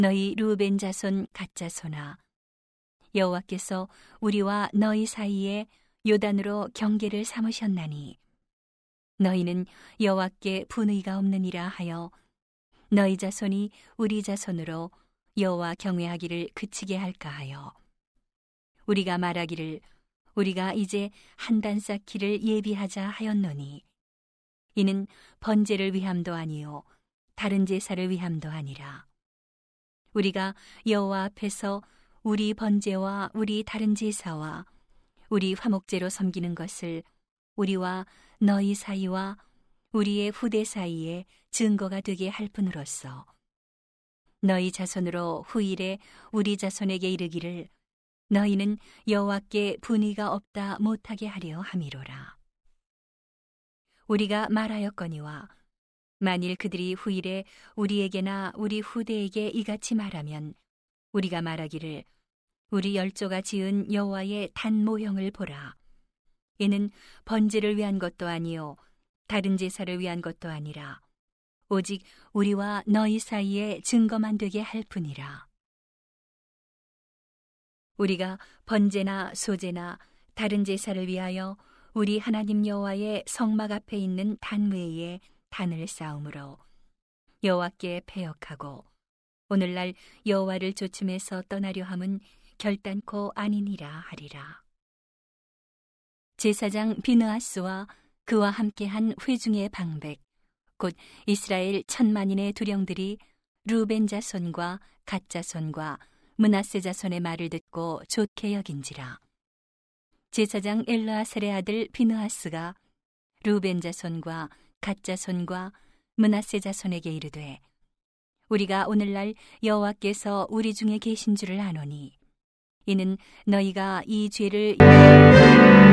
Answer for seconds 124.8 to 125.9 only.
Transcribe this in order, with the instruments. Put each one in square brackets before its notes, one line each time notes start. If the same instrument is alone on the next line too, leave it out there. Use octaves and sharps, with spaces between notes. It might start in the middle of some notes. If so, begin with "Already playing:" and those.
Already playing: [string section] F#2 D3 G3 B3
D5
D2 D3 G3 B3 C5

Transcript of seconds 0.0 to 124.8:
너희 루벤 자손 갓 자손아 여호와께서 우리와 너희 사이에 요단으로 경계를 삼으셨나니 너희는 여호와께 분의가 없느니라 하여 너희 자손이 우리 자손으로 여호와 경외하기를 그치게 할까 하여. 우리가 말하기를 우리가 이제 한단 쌓기를 예비하자 하였노니 이는 번제를 위함도 아니요 다른 제사를 위함도 아니라. 우리가 여호와 앞에서 우리 번제와 우리 다른 제사와 우리 화목제로 섬기는 것을 우리와 너희 사이와 우리의 후대 사이에 증거가 되게 할 뿐으로써 너희 자손으로 후일에 우리 자손에게 이르기를 너희는 여호와께 분의가 없다 못하게 하려 함이로라. 우리가 말하였거니와 만일 그들이 후일에 우리에게나 우리 후대에게 이같이 말하면 우리가 말하기를 우리 열조가 지은 여호와의 단 모형을 보라. 이는 번제를 위한 것도 아니요 다른 제사를 위한 것도 아니라 오직 우리와 너희 사이에 증거만 되게 할 뿐이라. 우리가 번제나 소제나 다른 제사를 위하여 우리 하나님 여호와의 성막 앞에 있는 단 외에 단을 쌓음으로 여호와께 패역하고 오늘날 여호와를 조춤해서 떠나려 함은 결단코 아니니라 하리라. 제사장 비느아스와 그와 함께한 회중의 방백 곧 이스라엘 천만인의 두령들이 루벤 자손과 갓 자손과 문하세 자손의 말을 듣고 좋게 여긴지라. 제사장 엘라셀의 아들 비느하스가 루벤 자손과 갓 자손과 문하세 자손에게 이르되 우리가 오늘날 여호와께서 우리 중에 계신 줄을 아노니 이는 너희가 이 죄를